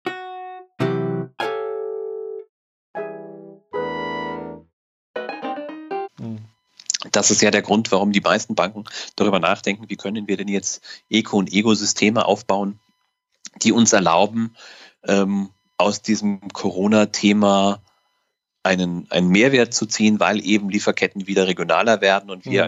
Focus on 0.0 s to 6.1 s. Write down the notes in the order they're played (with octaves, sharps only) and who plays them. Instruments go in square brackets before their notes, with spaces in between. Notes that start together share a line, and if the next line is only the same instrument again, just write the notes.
[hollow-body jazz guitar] F#4
C3 E3 F#3 F#4 G4
G4 A4 A#4 C#5 F5 G#5
[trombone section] E3 G3 [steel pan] G#4 E5 G#5
[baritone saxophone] E2 [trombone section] A3 D4 A#4 [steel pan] G#4 B4 [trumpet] B5
[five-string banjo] A3 F#4 B4 D#5
D#4 G#5
A#3 C4 D4 D#4 G4
D4
D#4
F4 G4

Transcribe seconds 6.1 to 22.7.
Mhm. Das ist ja der Grund, warum die meisten Banken darüber nachdenken, wie können wir denn jetzt Eco- und Ego-Systeme aufbauen, die uns erlauben, ähm, aus diesem Corona-Thema einen, einen Mehrwert zu ziehen, weil eben Lieferketten wieder regionaler werden und wir mhm.